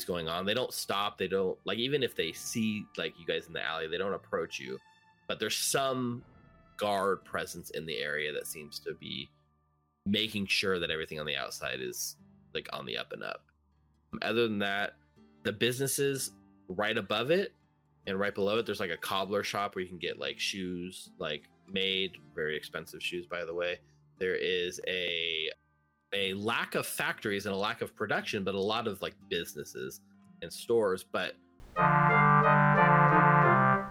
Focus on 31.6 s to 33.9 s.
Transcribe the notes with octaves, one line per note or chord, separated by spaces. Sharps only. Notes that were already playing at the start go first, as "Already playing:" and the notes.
D3 F3 D#5
D3 G3 F5
D3 G3 D#5
D3 F3 D5
D3 F3 D#4
C3 G3 F4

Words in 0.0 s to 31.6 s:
going on. They don't stop they don't like even if they see like you guys in the alley they don't approach you but there's some guard presence in the area that seems to be making sure that everything on the outside is like on the up and up. Other than that the businesses right above it and right below it there's like a cobbler shop where you can get like shoes like made very expensive shoes by the way. There is a a lack of factories and a lack of production but a lot of like businesses and stores. But